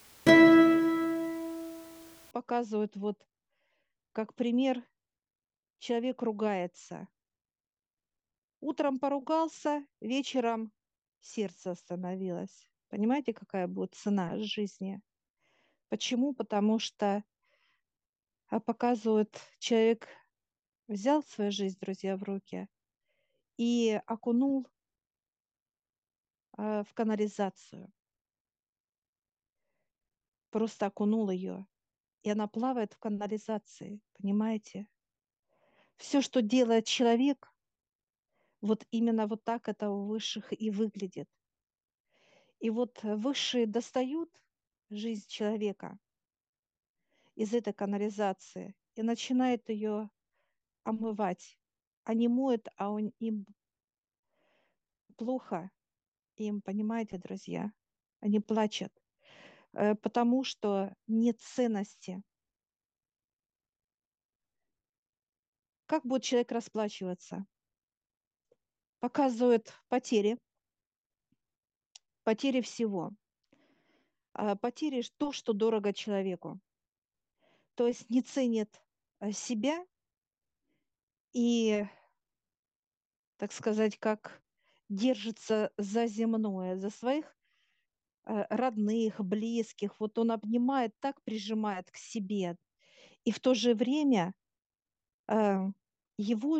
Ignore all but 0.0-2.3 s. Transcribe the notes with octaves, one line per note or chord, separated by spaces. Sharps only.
E4 E5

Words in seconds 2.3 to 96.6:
показывают вот, как пример, человек ругается. Утром поругался, вечером сердце остановилось. Понимаете, какая будет цена жизни? Почему? Потому что а, показывают, человек взял свою жизнь, друзья, в руки и окунул а, в канализацию. Просто окунул ее. И она плавает в канализации, понимаете? Все, что делает человек, вот именно вот так это у высших и выглядит. И вот высшие достают жизнь человека из этой канализации и начинают ее омывать. Они моют, а он, им плохо. Им, понимаете, друзья, они плачут, э, потому что нет ценности. Как будет человек расплачиваться? Показывают потери, потери всего. А потери то, что дорого человеку. То есть не ценит э, себя и, так сказать, как держится за земное, за своих э, родных, близких. Вот он обнимает, так прижимает к себе. И в то же время его